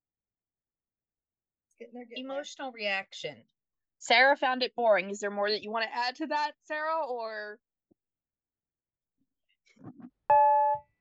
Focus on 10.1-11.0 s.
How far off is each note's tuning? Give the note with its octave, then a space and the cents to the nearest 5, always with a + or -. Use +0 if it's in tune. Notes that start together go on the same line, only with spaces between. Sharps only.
D5 +0 A5 -40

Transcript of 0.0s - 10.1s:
it's getting there getting there. Emotional reaction. Sarah found it boring. Is there more that you want to add to that, Sarah, or